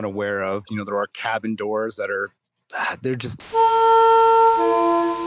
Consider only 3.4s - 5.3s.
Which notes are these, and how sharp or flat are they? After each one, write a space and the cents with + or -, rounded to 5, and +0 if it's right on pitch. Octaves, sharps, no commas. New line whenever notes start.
A#4 -45
F4 -45